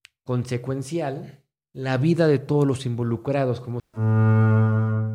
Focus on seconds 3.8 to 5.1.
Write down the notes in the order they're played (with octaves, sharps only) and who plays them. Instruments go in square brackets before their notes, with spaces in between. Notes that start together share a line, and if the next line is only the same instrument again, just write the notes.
[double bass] A2